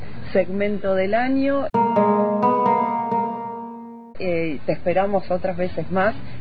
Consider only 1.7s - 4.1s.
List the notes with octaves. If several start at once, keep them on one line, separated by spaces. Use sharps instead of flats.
A#3
G#3
B3
A#3
A#3